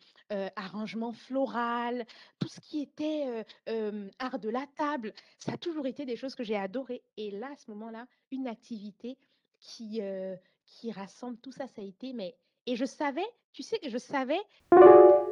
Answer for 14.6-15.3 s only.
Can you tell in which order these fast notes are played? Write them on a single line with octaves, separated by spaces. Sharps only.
F4 F#4 D5 G#4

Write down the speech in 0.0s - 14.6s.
arrangement floral, tout ce qui était, art de la table, ça a toujours été des choses que j'ai adorées et là, à ce moment-là, une activité qui rassemble tout ça, ça a été mais et je savais, tu sais, je savais